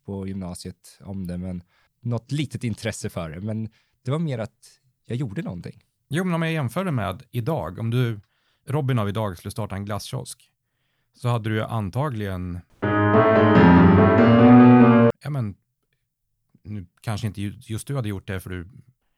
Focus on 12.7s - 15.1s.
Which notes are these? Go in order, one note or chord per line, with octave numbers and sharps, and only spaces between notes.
G#2 G#3
A2 A3
G#2 G#3
F2 F3
G2 G3
A2 A3
A#2 A#3
B2 B3
B2 B3
A#2 A#3